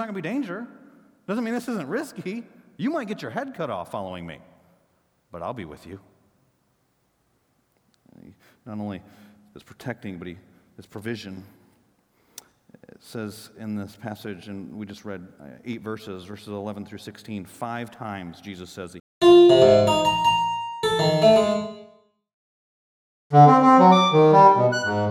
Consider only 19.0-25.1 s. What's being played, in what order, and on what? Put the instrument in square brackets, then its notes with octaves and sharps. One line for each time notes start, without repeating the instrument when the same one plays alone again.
[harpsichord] F4
C3
G#2
D#4
A#5
A#5
A4
D#3
A3
G#3
[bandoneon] D3
C4
C4
F#3
D6
D#3
G3
B2
F#6
G#2